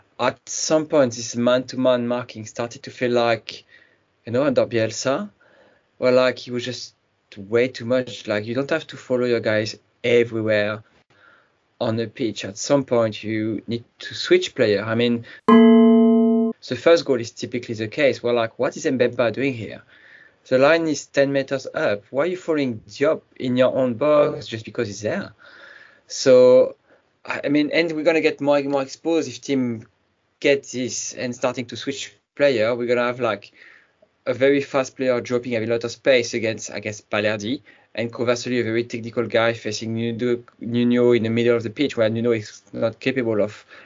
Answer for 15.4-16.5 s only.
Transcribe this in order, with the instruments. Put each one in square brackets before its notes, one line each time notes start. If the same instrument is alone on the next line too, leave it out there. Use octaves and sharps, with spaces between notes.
[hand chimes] A#3 A4 C6